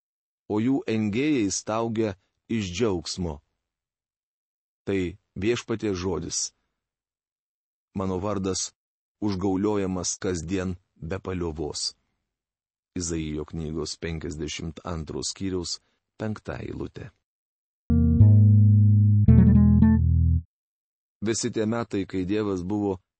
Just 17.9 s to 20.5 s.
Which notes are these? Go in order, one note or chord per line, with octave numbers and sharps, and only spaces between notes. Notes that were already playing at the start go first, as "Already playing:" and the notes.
Already playing: E2 C3 A#3
G#2
E2 B2 A3
F#3
G3
G#3
A3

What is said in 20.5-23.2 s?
Visi tie metai, kai Dievas buvo